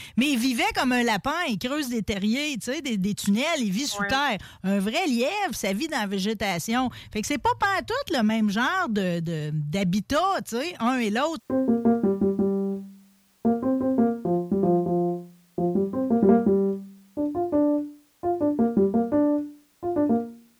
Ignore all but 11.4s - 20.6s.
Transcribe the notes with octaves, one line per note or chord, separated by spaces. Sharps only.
C4
A#3
A#3
G3
G3
G3
A#3
C4
C4
A#3
F3
G3
F3
F3
F3
G3
C4
A#3
G3
A#3
G3
D4
F4
D4
F4
D4
A#3
G3
A#3
D4
F4
D4
A#3